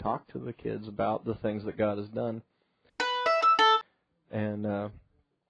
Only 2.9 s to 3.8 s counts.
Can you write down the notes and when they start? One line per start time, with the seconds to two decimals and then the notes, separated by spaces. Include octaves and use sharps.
3.00 B4
3.26 E5
3.42 E6
3.59 A4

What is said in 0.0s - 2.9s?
Talk to the kids about the things that God has done.